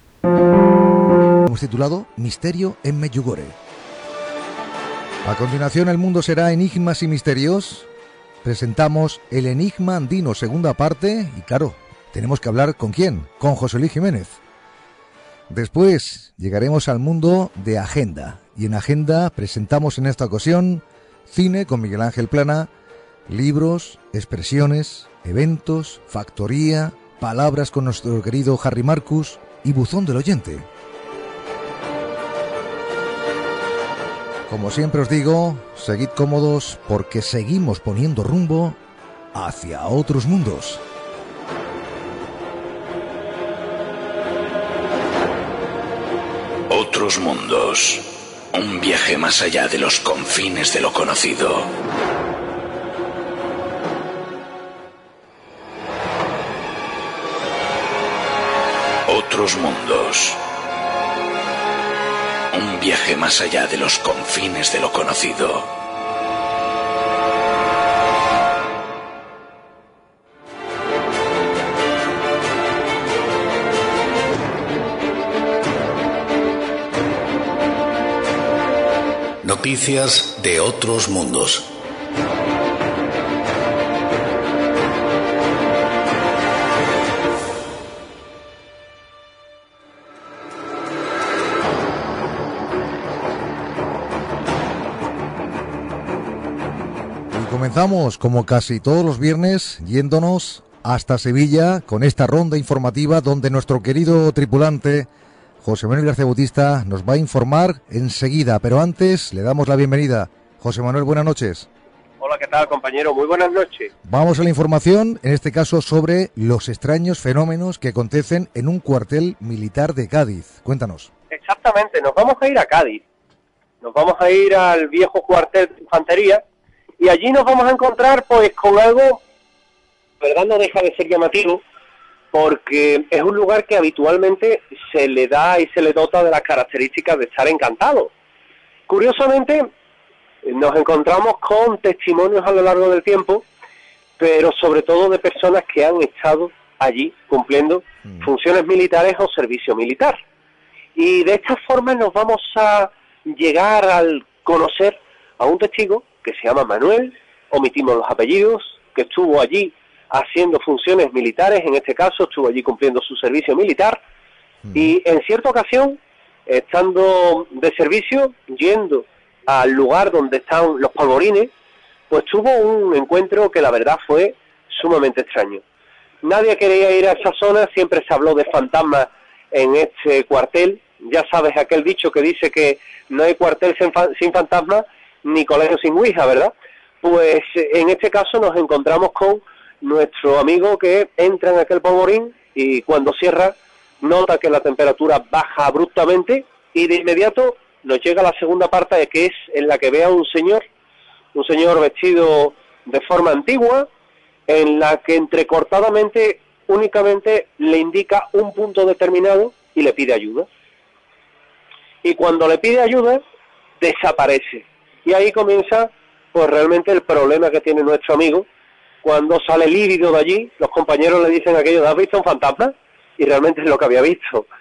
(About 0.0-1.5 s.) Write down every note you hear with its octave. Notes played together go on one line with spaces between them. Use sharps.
F3
F3
G3
F3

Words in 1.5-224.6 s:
hemos titulado Misterio en Meyugore. A continuación, el mundo será Enigmas y Misterios. Presentamos El Enigma Andino, segunda parte, y claro, tenemos que hablar con quién, con José Luis Jiménez. Después llegaremos al mundo de Agenda, y en Agenda presentamos en esta ocasión cine con Miguel Ángel Plana, libros, expresiones, eventos, factoría, palabras con nuestro querido Harry Marcus y buzón del oyente. Como siempre os digo, seguid cómodos porque seguimos poniendo rumbo hacia otros mundos. Otros mundos. Un viaje más allá de los confines de lo conocido. Otros mundos. Un viaje más allá de los confines de lo conocido. Noticias de otros mundos. Comenzamos, como casi todos los viernes, yéndonos hasta Sevilla con esta ronda informativa donde nuestro querido tripulante José Manuel García Bautista nos va a informar enseguida, pero antes le damos la bienvenida. José Manuel, buenas noches. Hola, ¿qué tal, compañero? Muy buenas noches. Vamos a la información, en este caso sobre los extraños fenómenos que acontecen en un cuartel militar de Cádiz. Cuéntanos. Exactamente, nos vamos a ir a Cádiz. Nos vamos a ir al viejo cuartel de infantería y allí nos vamos a encontrar pues con algo, verdad no deja de ser llamativo, porque es un lugar que habitualmente se le da y se le dota de las características de estar encantado. Curiosamente, nos encontramos con testimonios a lo largo del tiempo, pero sobre todo de personas que han estado allí cumpliendo mm. funciones militares o servicio militar. Y de esta forma nos vamos a llegar al conocer a un testigo que se llama Manuel, omitimos los apellidos, que estuvo allí haciendo funciones militares, en este caso estuvo allí cumpliendo su servicio militar, y en cierta ocasión, estando de servicio, yendo al lugar donde están los polvorines, pues tuvo un encuentro que la verdad fue sumamente extraño. Nadie quería ir a esa zona, siempre se habló de fantasmas en este cuartel. Ya sabes aquel dicho que dice que no hay cuartel sin, sin fantasmas, ni colegio sin Ouija, ¿verdad? Pues en este caso nos encontramos con nuestro amigo que entra en aquel polvorín y cuando cierra nota que la temperatura baja abruptamente y de inmediato nos llega la segunda parte que es en la que ve a un señor, un señor vestido de forma antigua, en la que entrecortadamente únicamente le indica un punto determinado y le pide ayuda. Y cuando le pide ayuda, desaparece. Y ahí comienza pues realmente el problema que tiene nuestro amigo cuando sale lívido de allí, los compañeros le dicen aquello, ¿has visto un fantasma? Y realmente es lo que había visto,